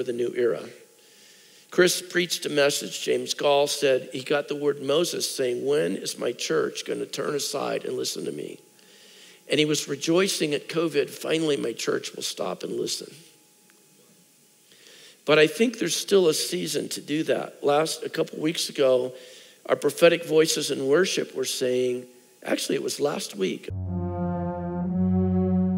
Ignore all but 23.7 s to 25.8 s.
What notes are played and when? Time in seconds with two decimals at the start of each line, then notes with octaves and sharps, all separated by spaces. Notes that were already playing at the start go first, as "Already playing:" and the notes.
Already playing: F#2
23.88 F3
24.22 F2
24.89 F#2 F#3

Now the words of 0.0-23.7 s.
the New Era. Kris preached a message. James Goll said he got the word Moses saying, When is my church going to turn aside and listen to me? And he was rejoicing at COVID. Finally, my church will stop and listen. But I think there's still a season to do that. Last, a couple weeks ago, our prophetic voices in worship were saying, actually, it was last week